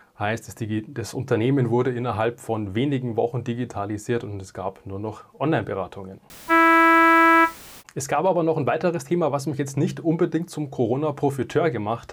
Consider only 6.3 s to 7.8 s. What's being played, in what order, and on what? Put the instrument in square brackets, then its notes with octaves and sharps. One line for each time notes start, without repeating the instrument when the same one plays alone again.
[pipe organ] E4